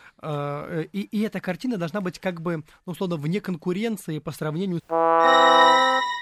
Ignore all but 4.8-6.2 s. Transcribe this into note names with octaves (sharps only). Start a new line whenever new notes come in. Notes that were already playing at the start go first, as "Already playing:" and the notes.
E3
C4 B5 A#6